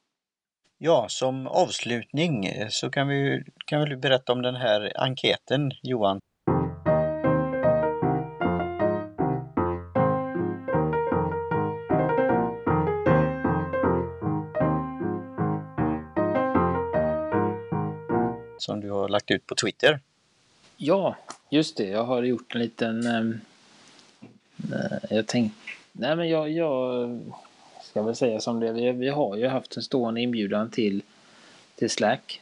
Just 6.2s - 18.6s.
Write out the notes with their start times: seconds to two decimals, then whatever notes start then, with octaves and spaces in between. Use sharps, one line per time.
6.47 F2 C3 D#3
6.86 D#2 D#3 D#4 D#5
7.24 D#2 D#3 C4 C5
7.53 C5
7.63 D#2 D#3 D#4 D#5
7.83 A#4
8.02 C2 C3 D#3
8.40 F2 F3 F4 F5
8.59 F4 F5
8.79 G#2 F3 D#4 D#5
9.18 C2 C3 D#3
9.57 F2 F3
9.95 G#2 D#3 C4 C5
10.35 G#2 F3
10.68 C5
10.73 D#2 D#3 A#4
10.93 A#4
11.07 C5
11.11 F2 D#3 A#4
11.31 A#4
11.51 G#2 D#3 A#4
11.89 C2 C3 D#3 D#5
11.99 C5
12.09 A#4
12.17 C4 C5
12.29 C2 A#2 F3 A#4
12.67 F2 D#3 A#4
12.87 G#4
13.06 D#2 D#3 C4 C5
13.44 F2 D#3
13.73 C5
13.83 F2 C3 F3 A#4
14.22 G#2 D#3
14.55 D#5
14.60 D#2 D#3 C4 C5
15.00 G#2 F3
15.38 G#2 D#3
15.78 D#2 D#3
16.16 G#2 F3 D#4 D#5
16.35 C4 C5
16.54 F2 C3 F3 C4 C5
16.75 A#4
16.93 D#2 D#3 D#4 D#5
17.32 G#2 F3 A#4
17.72 G#2 D#3
18.09 C2 A#2 F3 A#4